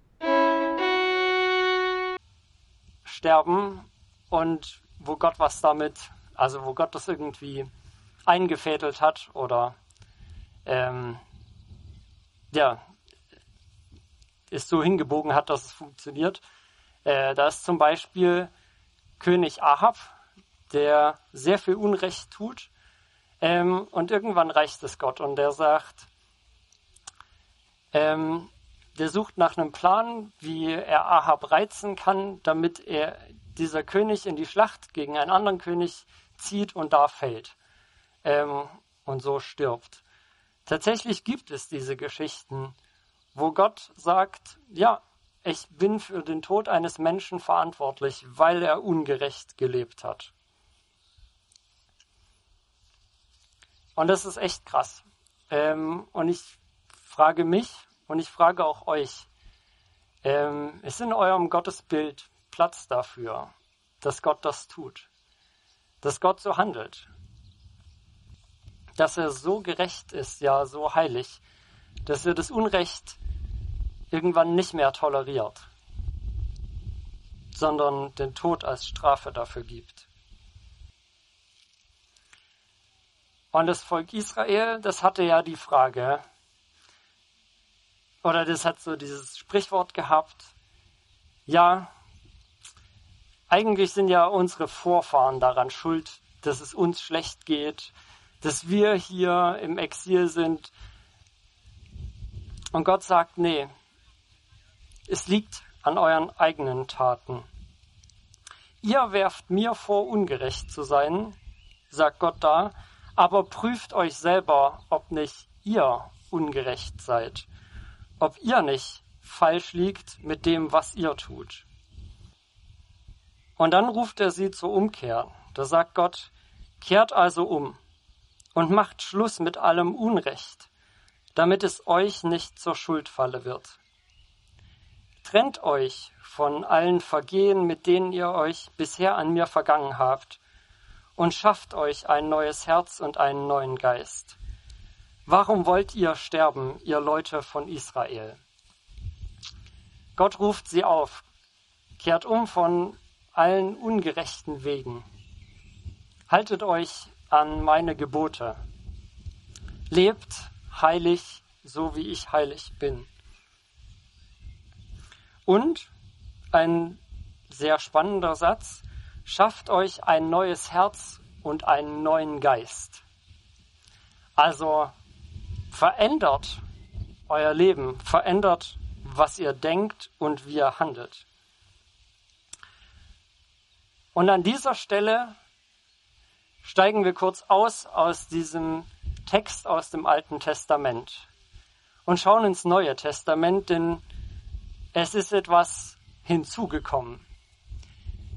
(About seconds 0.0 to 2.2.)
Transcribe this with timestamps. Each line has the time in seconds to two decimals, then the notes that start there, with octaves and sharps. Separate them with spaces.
0.22 C#4 E4
0.78 F#4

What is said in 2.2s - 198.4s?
sterben und wo Gott was damit, also wo Gott das irgendwie eingefädelt hat oder ähm, ja, es so hingebogen hat, dass es funktioniert. Äh, da ist zum Beispiel König Ahab, der sehr viel Unrecht tut. Ähm, und irgendwann reicht es Gott und der sagt, ähm, der sucht nach einem Plan, wie er Ahab reizen kann, damit er dieser König in die Schlacht gegen einen anderen König zieht und da fällt ähm, und so stirbt. Tatsächlich gibt es diese Geschichten, wo Gott sagt, ja, ich bin für den Tod eines Menschen verantwortlich, weil er ungerecht gelebt hat. Und das ist echt krass. Ähm, und ich frage mich und ich frage auch euch, ähm, ist in eurem Gottesbild Platz dafür, dass Gott das tut, dass Gott so handelt, dass er so gerecht ist, ja so heilig, dass er das Unrecht irgendwann nicht mehr toleriert, sondern den Tod als Strafe dafür gibt. Und das Volk Israel, das hatte ja die Frage, oder das hat so dieses Sprichwort gehabt, ja, eigentlich sind ja unsere Vorfahren daran schuld, dass es uns schlecht geht, dass wir hier im Exil sind. Und Gott sagt, nee, es liegt an euren eigenen Taten. Ihr werft mir vor, ungerecht zu sein, sagt Gott da, aber prüft euch selber, ob nicht ihr ungerecht seid, ob ihr nicht falsch liegt mit dem, was ihr tut. Und dann ruft er sie zur Umkehr. Da sagt Gott, kehrt also um und macht Schluss mit allem Unrecht, damit es euch nicht zur Schuldfalle wird. Trennt euch von allen Vergehen, mit denen ihr euch bisher an mir vergangen habt, und schafft euch ein neues Herz und einen neuen Geist. Warum wollt ihr sterben, ihr Leute von Israel? Gott ruft sie auf, kehrt um von allen ungerechten Wegen. Haltet euch an meine Gebote. Lebt heilig, so wie ich heilig bin. Und ein sehr spannender Satz, schafft euch ein neues Herz und einen neuen Geist. Also verändert euer Leben, verändert, was ihr denkt und wie ihr handelt. Und an dieser Stelle steigen wir kurz aus aus diesem Text aus dem Alten Testament und schauen ins Neue Testament, denn es ist etwas hinzugekommen.